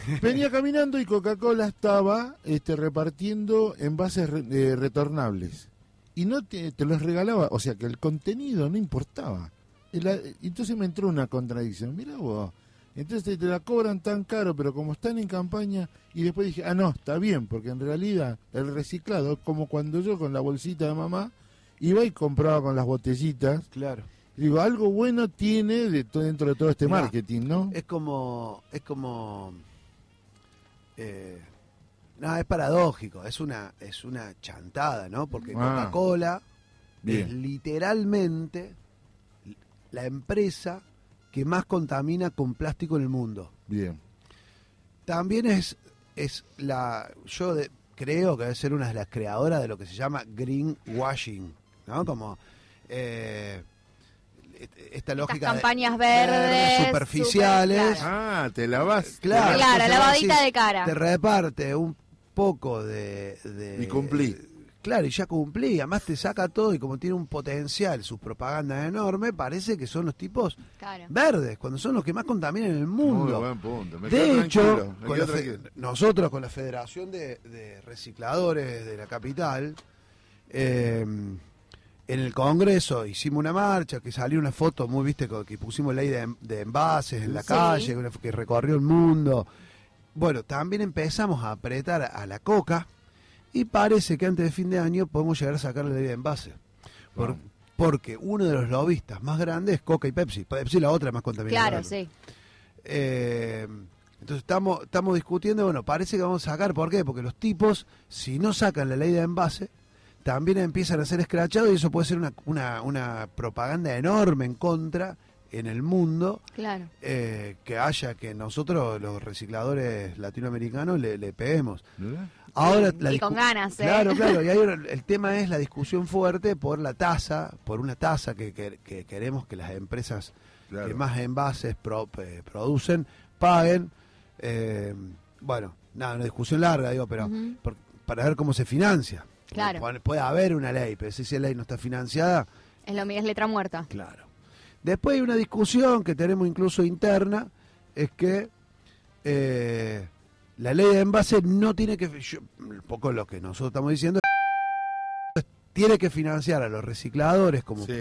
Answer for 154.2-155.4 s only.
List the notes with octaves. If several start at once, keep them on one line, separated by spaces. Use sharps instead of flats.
G5